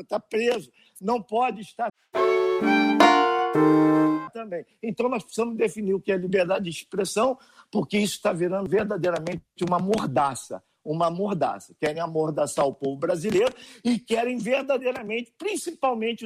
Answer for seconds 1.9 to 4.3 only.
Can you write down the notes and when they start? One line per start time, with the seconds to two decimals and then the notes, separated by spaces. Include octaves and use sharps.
2.15 F#4 A4 C#5 E5
2.61 G3 A3 D4 G5
3.00 F4 A#4 F#5 C#6 F#6
3.55 D#3 C#4 D#4 G4 A4 C5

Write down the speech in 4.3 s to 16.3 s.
também. Então nós precisamos definir o que é liberdade de expressão, porque isso está virando verdadeiramente uma mordaça uma mordaça. Querem amordaçar o povo brasileiro e querem verdadeiramente, principalmente